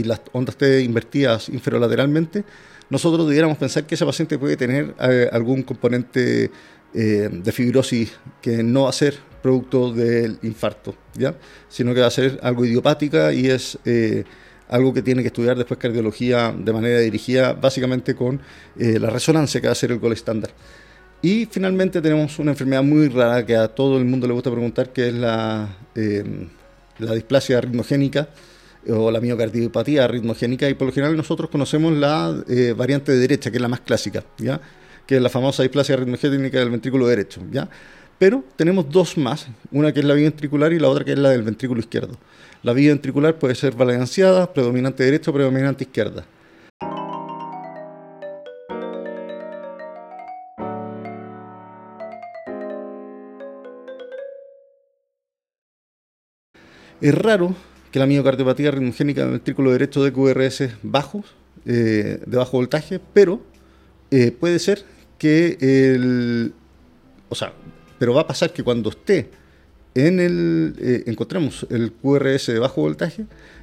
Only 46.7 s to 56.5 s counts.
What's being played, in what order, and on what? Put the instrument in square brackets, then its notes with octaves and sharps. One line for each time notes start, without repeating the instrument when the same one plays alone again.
[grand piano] E3 G3 C4 D#4 [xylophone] G#5 A#5
[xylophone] C6
A5 B5
B5
A#5 C6
A#5 C6
A#5 C6
F#5
E5
D#5
D5
B4
[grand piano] F#3 A#3 D#4 [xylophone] B4
[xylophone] C5
C#5
D5
C#5
D5
D#5
D5
C#5
D#5
F5
F#5
F5
F#5
[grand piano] A2 F#3 A3 D4 F#4
[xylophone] F5
E5
F5
F5
E5
[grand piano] G#3 C4 F4 [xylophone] D#5
[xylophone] D#5
D5
C#5
B4
C5
B4
C5
C#5